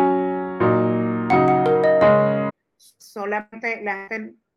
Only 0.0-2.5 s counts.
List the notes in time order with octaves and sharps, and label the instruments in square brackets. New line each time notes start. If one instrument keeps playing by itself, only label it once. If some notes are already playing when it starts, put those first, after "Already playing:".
Already playing: [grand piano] F#3 C#4 [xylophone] G#5
[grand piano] A#2 F#3 D#4
[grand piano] C#3 F#3 D#4 [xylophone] F#5
[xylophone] F#5
A#4
D#5
[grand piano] C#3 G#3 C#4 [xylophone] D#5